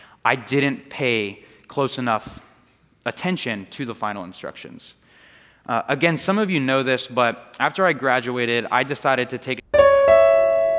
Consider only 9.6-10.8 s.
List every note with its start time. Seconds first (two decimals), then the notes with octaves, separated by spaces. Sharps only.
9.74 D5
9.78 C#5
10.08 E5